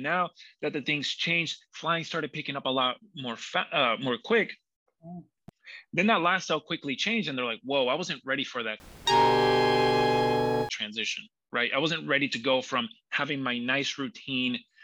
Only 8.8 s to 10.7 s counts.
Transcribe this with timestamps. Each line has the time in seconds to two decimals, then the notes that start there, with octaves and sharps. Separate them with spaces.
9.07 B2 D3 G4 G#5 A#5 C6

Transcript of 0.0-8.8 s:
Now that the things changed flying started picking up a lot more fa- uh, more quick then that last cell quickly changed and they're like whoa i wasn't ready for that